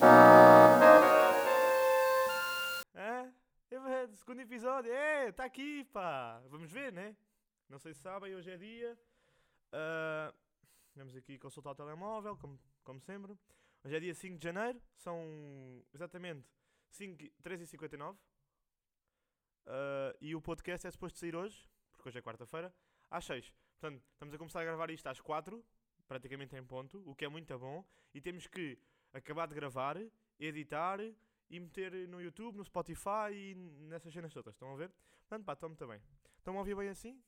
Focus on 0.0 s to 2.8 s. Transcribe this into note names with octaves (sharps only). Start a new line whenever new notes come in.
B2 F#3 A#3 B3 C#4 D#4
A#3 D4 D#4 C5 D#5 G#5
F#4 A#4 C#5
C5 A5
F6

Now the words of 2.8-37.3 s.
Hã? É, segundo episódio, é, está aqui, pá! Vamos ver, né? Não sei se sabem, hoje é dia. Ah, vamos aqui consultar o telemóvel, como, como sempre. Hoje é dia 5 de janeiro, são exatamente 5, 3h59. Uh, e o podcast é suposto sair hoje, porque hoje é quarta-feira, às 6. Portanto, estamos a começar a gravar isto às 4, praticamente em ponto, o que é muito bom. E temos que acabar de gravar, editar e meter no YouTube, no Spotify e nessas cenas todas. Estão a ver? Portanto, pá, estão muito bem. Estão a ouvir bem assim?